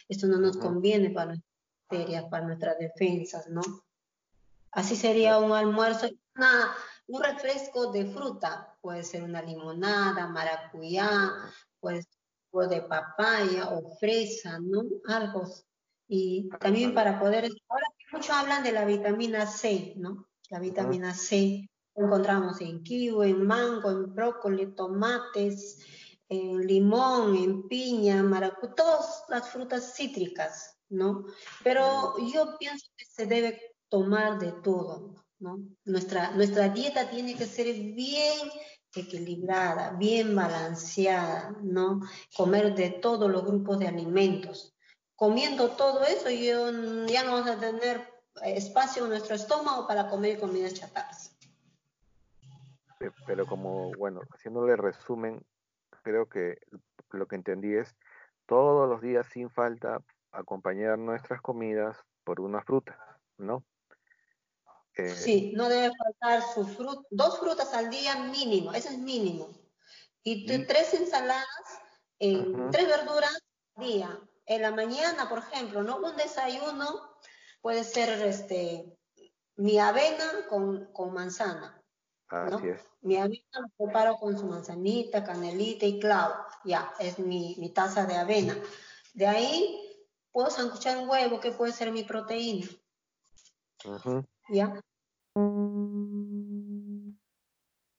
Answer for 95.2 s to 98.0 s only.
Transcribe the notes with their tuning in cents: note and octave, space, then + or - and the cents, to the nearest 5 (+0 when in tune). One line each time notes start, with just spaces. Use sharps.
G#3 -25